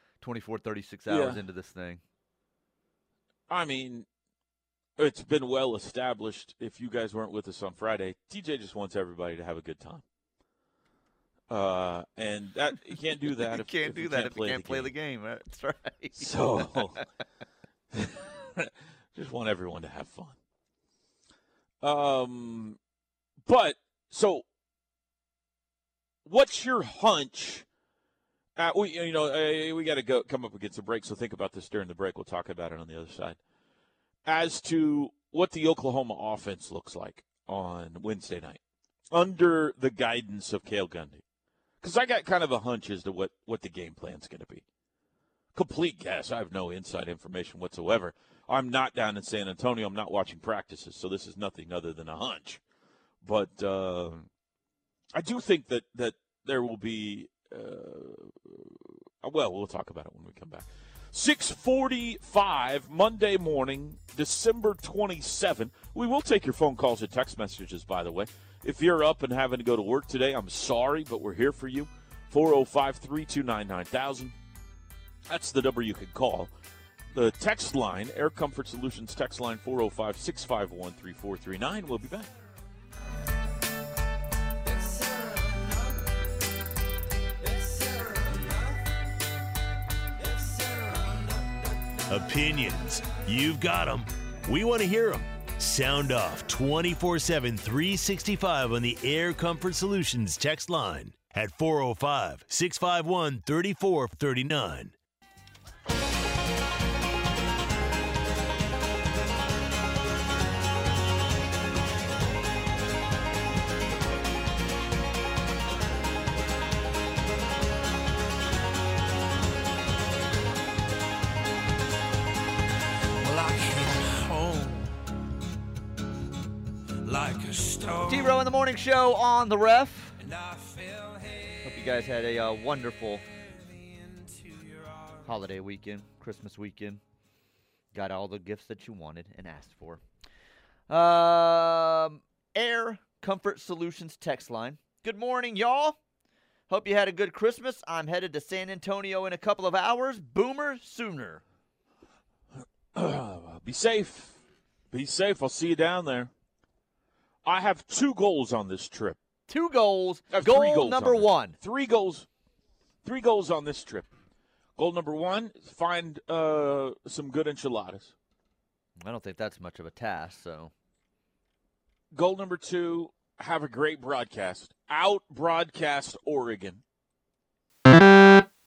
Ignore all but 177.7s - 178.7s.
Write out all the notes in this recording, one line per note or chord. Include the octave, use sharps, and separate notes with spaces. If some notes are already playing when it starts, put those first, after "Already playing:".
C3
E3
G3